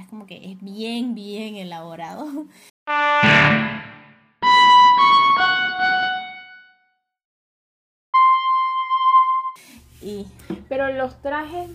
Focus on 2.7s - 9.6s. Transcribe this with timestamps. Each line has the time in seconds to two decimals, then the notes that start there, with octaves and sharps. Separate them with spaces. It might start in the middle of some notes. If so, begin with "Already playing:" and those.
2.89 D4
3.23 D2 A2
4.44 B5
4.99 C#6
5.39 F#5
5.80 F#5
8.14 C6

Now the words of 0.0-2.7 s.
es como que es bien, bien elaborado.